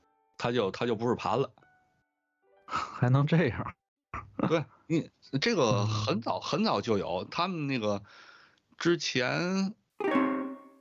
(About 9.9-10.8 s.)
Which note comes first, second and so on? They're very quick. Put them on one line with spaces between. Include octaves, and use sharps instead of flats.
G#4 G4 D#4 C#5 C4